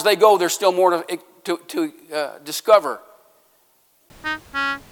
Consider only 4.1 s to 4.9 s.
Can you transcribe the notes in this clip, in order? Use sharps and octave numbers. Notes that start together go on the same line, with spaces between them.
D#4
C#4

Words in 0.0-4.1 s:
they go, there's still more to, to, to uh, discover.